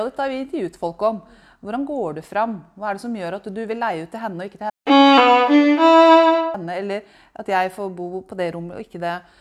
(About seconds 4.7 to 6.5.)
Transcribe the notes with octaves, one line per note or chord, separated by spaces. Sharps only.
C#4
B3
D4
E4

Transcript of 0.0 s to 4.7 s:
Og dette har vi intervjuet folk om. Hvordan går du fram? Hva er det som gjør at du vil leie ut til henne og ikke til